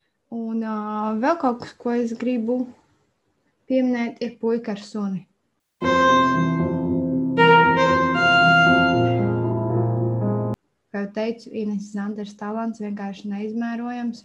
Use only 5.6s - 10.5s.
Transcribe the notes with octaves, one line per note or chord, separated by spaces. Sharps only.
F2 C5
C3
E3
F2
F2
C3
E3 A#4
F2
C5
F2
C3 F5
E3
F2
A#2
G#3
E4
A#2
A#2
G#3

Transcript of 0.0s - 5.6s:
Un uh, vēl kaut kas, ko es gribu pieminēt, ir puika ar suni.